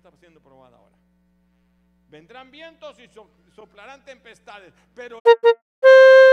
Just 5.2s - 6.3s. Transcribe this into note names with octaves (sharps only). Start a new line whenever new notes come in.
A#4
A#4
C5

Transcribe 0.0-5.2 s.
está siendo probada ahora. Vendrán vientos y soplarán tempestades, pero